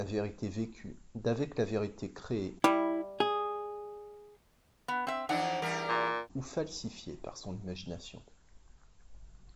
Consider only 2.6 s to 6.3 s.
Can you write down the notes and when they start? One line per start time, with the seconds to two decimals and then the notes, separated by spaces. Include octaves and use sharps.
2.64 G3 E4
3.20 G#4
4.88 B3
5.07 C4 E5
5.29 F2 E3 D4 D#4 F#5
5.62 E2 G3 A#4
5.89 A#2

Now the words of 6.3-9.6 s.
ou falsifiée par son imagination.